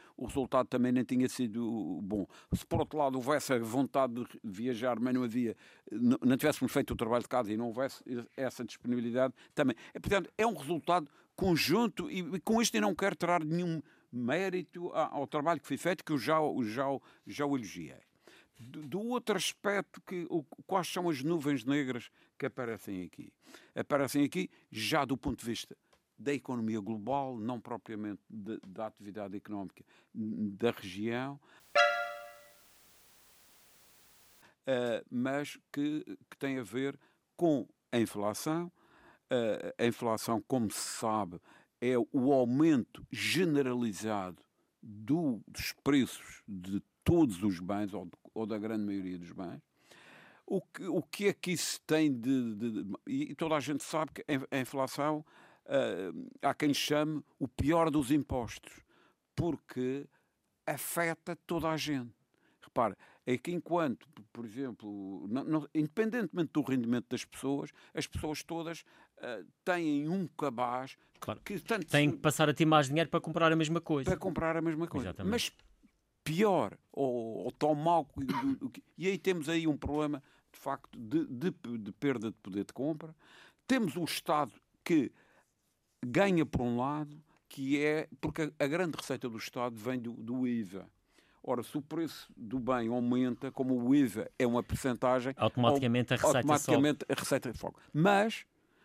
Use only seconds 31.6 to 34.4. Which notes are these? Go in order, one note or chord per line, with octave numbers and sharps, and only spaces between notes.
D5 F5 E6 F6 G#6 B6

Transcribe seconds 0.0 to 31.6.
o resultado também nem tinha sido bom. Se por outro lado houvesse a vontade de viajar, mas não havia, não, não tivéssemos feito o trabalho de casa e não houvesse essa disponibilidade, também. É, portanto, é um resultado conjunto e, e com isto eu não quero tirar nenhum mérito ao, ao trabalho que foi feito, que eu já, já, já o elogiei do outro aspecto, que, o, quais são as nuvens negras que aparecem aqui? Aparecem aqui já do ponto de vista da economia global, não propriamente de, da atividade económica da região,